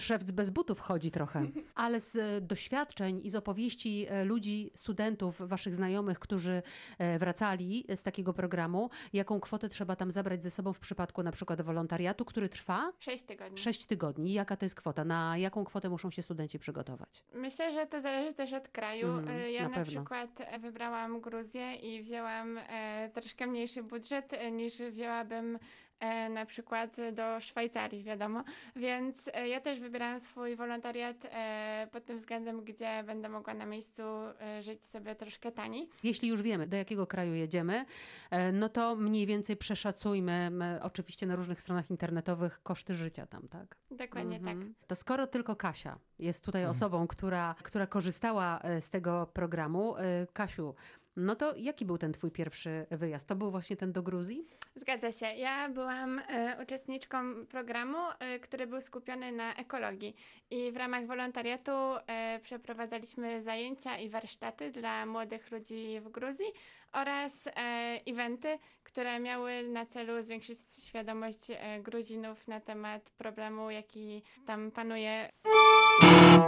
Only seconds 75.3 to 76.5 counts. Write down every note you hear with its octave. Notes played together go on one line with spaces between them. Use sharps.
A4 D6
E3 F3 D#4 F4